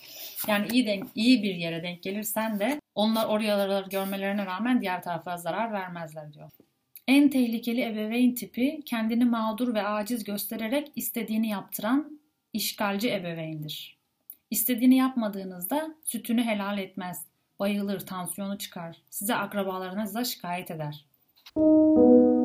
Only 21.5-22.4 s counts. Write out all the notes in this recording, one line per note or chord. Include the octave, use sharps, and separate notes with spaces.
D#4
B3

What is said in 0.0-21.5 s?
yani iyi denk, iyi bir yere denk gelirsen de onlar oraya görmelerine rağmen diğer tarafa zarar vermezler diyor. En tehlikeli ebeveyn tipi kendini mağdur ve aciz göstererek istediğini yaptıran işgalci ebeveyndir. İstediğini yapmadığınızda sütünü helal etmez, bayılır, tansiyonu çıkar, size akrabalarınızla şikayet eder.